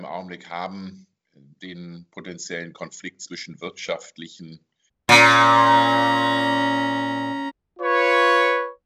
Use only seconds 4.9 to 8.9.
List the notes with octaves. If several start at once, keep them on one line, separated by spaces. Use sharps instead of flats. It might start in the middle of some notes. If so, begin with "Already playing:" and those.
A#2 C#4 A#5
F4 B4 C#5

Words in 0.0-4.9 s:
Augenblick haben, den potenziellen Konflikt zwischen wirtschaftlichen,